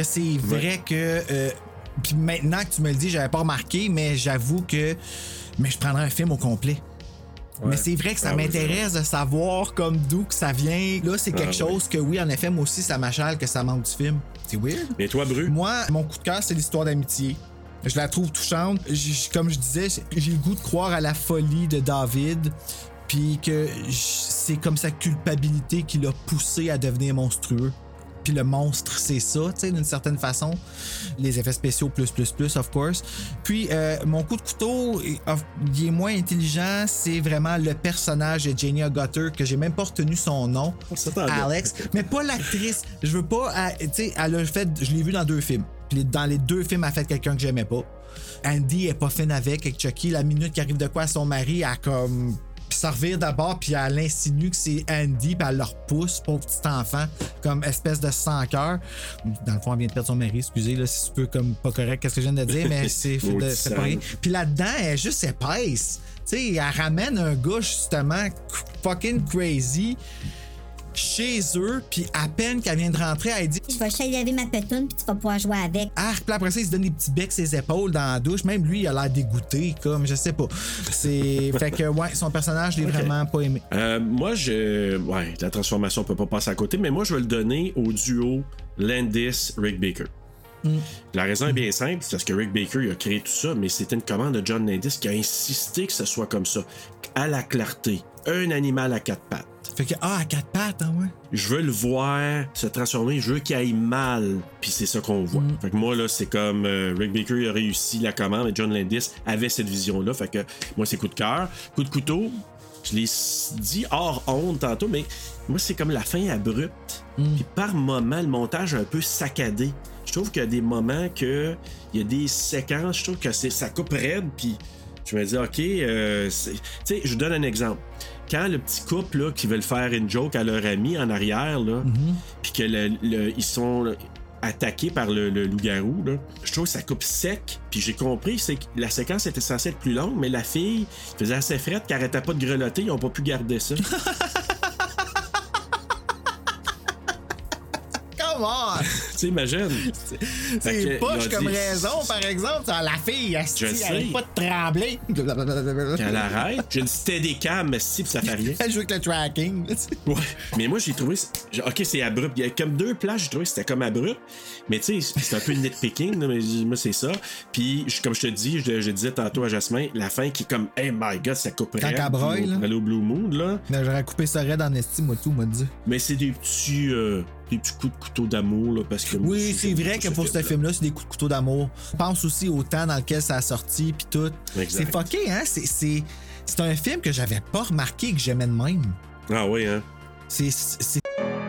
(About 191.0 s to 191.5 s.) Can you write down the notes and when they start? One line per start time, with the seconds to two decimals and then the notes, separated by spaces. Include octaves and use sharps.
191.05 C#5
191.18 E2 B2 G#3 D5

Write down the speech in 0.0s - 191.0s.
c'est vrai que. euh, puis maintenant que tu me le dis, j'avais pas remarqué, mais j'avoue que. Mais je prendrais un film au complet. Mais c'est vrai que ça Ah oui, m'intéresse de savoir comme d'où que ça vient. Là, c'est quelque Ah chose que oui, en effet, moi aussi, ça m'achale que ça manque du film. C'est weird. Mais toi, Bru? Moi, mon coup de cœur, c'est l'histoire d'amitié. Je la trouve touchante. J- comme je disais, j'ai le goût de croire à la folie de David. Puis que c'est comme sa culpabilité qui l'a poussé à devenir monstrueux. Puis le monstre, c'est ça, tu sais, d'une certaine façon. Les effets spéciaux, plus, plus, plus, of course. Puis, euh, mon coup de couteau, il est moins intelligent. C'est vraiment le personnage de Janie Gutter, que j'ai même pas retenu son nom. Alex. Mais pas l'actrice. Je veux pas. elle- Tu sais, elle a fait. Je l'ai vu dans deux films. Puis dans les deux films, elle a fait quelqu'un que j'aimais pas. Andy est pas fine avec, avec Chucky. La minute qui arrive de quoi à son mari, elle comme. Puis ça revire d'abord, puis elle insinue que c'est Andy, puis elle le repousse, pauvre petit enfant, comme espèce de sans-cœur. Dans le fond, elle vient de perdre son mari, excusez, là, c'est un peu comme pas correct, qu'est-ce que je viens de dire, mais c'est de- sage. Puis là-dedans, elle est juste épaisse. Tu sais, elle ramène un gars, justement, fucking crazy chez eux, puis à peine qu'elle vient de rentrer, elle dit Je vais laver ma pétoune, puis tu vas pouvoir jouer avec. ah, puis après ça, il se donne des petits becs ses épaules dans la douche. Même lui, il a l'air dégoûté, comme, je sais pas. C'est. fait que, ouais, son personnage, je l'ai vraiment pas aimé. Euh, moi, je. Ouais, la transformation, on peut pas passer à côté, mais moi, je vais le donner au duo Landis-Rick Baker. La raison est bien simple, c'est parce que Rick Baker il a créé tout ça, mais c'était une commande de John Landis qui a insisté que ce soit comme ça, à la clarté, un animal à quatre pattes. Fait que, ah, à quatre pattes, hein, ouais. Je veux le voir se transformer, je veux qu'il aille mal, puis c'est ça qu'on voit. Fait que moi, là, c'est comme euh, Rick Baker il a réussi la commande et John Landis avait cette vision-là. Fait que moi, c'est coup de cœur. Coup de couteau, je l'ai dit hors honte tantôt, mais moi, c'est comme la fin abrupte. Puis par moment, le montage est un peu saccadé. Je trouve qu'il y a des moments que il y a des séquences, je trouve que ça coupe raide, puis je me dis, OK, euh, tu sais, je vous donne un exemple. Quand le petit couple là, qui veulent faire une joke à leur ami en arrière, là, puis que le- le- ils sont attaqués par le, le loup-garou, là, je trouve que ça coupe sec. Puis j'ai compris, c'est que la séquence était censée être plus longue, mais la fille faisait assez frette qu'elle arrêtait pas de grelotter, ils ont pas pu garder ça. Come on! tu sais, imagine. Fait que, C'est poche comme dit, raison, par exemple. Ça, La fille, asti, Je elle sais. pas de trembler. Qu'elle arrête. J'ai une steadicam, mais si, ça fait rien. Elle joue avec le tracking. Ouais. Mais moi, j'ai trouvé. Ok, c'est abrupt. Il y a comme deux plages, j'ai trouvé que c'était comme abrupt. Mais tu sais, c'est un peu nitpicking, mais moi, c'est ça. Puis, comme je te dis, je, je disais tantôt à Jasmin, la fin qui est comme, hey my god, ça coupe Quand elle là. aller au Blue Moon, là. J'aurais coupé ça raide en estime, moi, tout, m'a dit. Mais c'est des petits. euh, des petits coups de couteau d'amour, parce que. Oui, c'est vrai que pour ce film-là, c'est des coups de couteau d'amour. Pense aussi au temps dans lequel ça a sorti, puis tout. C'est fucké, hein? C'est- C'est c'est un film que j'avais pas remarqué que j'aimais de même. Ah oui, hein? C'est c'est